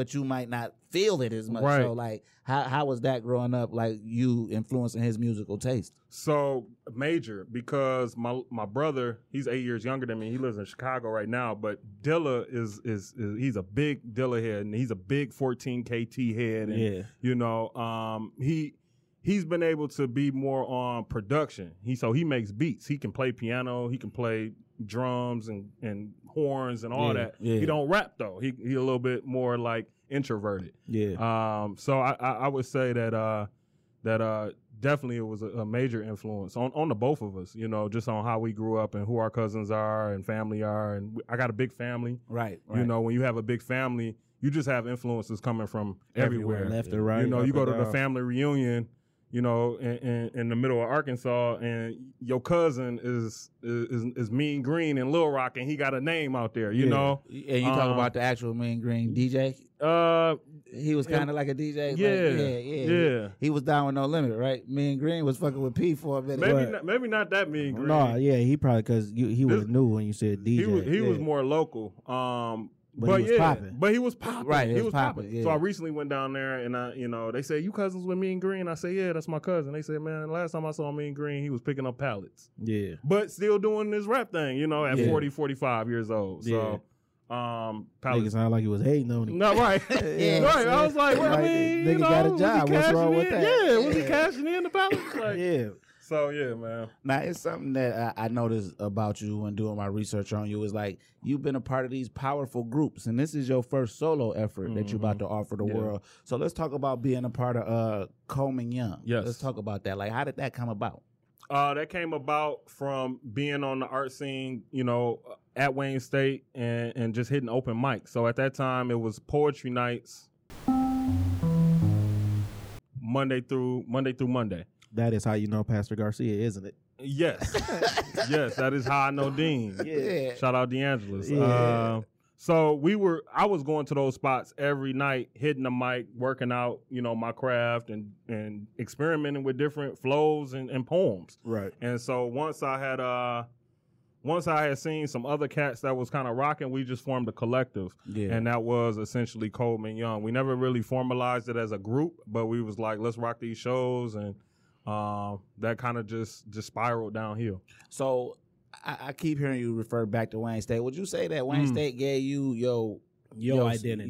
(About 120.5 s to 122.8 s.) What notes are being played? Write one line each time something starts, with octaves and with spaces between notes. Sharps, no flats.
C4
F#2
E3
G#2